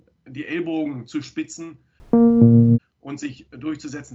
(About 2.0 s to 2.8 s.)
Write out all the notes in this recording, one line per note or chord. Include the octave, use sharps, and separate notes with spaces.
A#3
A#2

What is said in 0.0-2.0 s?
die Ellbogen zu spitzen